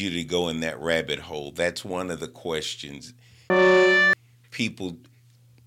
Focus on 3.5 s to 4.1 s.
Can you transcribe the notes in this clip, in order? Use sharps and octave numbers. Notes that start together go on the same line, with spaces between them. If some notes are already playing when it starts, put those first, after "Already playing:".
Already playing: F#3 D5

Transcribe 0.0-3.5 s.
you to go in that rabbit hole. That's one of the questions